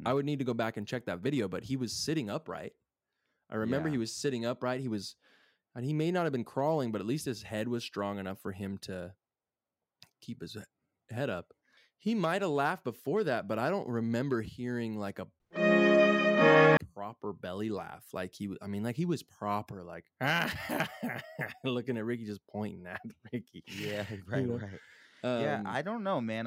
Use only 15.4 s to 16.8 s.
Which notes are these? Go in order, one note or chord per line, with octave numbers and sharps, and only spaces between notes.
F3 G#3 C#4 D#5
D#3 A#3 C#4 D#5